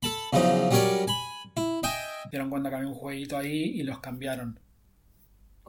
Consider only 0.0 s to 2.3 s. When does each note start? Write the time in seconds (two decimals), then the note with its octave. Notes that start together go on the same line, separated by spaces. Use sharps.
0.03 A4 A5 B5
0.33 E2 C#3 F3 F#3 D#4
0.71 F#3 G3 C#4 A#4 C#5 D5
1.07 G#5 B5
1.57 E4
1.83 D#5 E5 G5 G#5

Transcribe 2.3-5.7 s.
dieron cuenta que había un jueguito ahí y los cambiaron